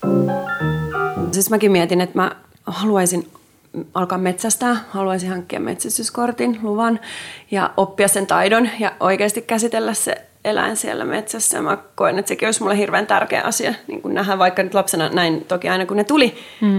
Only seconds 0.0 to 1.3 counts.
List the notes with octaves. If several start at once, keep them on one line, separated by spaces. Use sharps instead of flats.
C#3 G3 F4 C5 E6
C#5 G5 G#5 G6
F6 A6
D#2 D#3 A#4 E6 A6
G4 F#5 D6 D#6 F6 F#6
F#2 E3 F3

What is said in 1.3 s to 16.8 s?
Siis mäkin mietin, että mä haluaisin alkaa metsästää, haluaisin hankkia metsästyskortin, luvan ja oppia sen taidon ja oikeasti käsitellä se eläin siellä metsässä. Mä koen, että sekin olisi mulle hirveän tärkeä asia niin kuin nähdä, vaikka nyt lapsena näin toki aina kun ne tuli, mm.